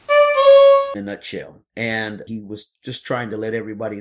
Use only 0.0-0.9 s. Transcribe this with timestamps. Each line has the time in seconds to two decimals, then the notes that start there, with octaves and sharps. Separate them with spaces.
0.10 D5
0.37 C#5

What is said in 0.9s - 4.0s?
a nutshell. And he was just trying to let everybody